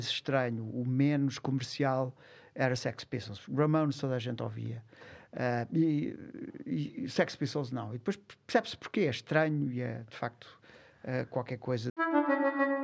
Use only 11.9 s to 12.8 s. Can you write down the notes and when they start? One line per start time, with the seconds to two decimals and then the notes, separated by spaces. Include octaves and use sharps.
11.99 E4
12.13 D4
12.28 C#4
12.43 C#4
12.58 C#4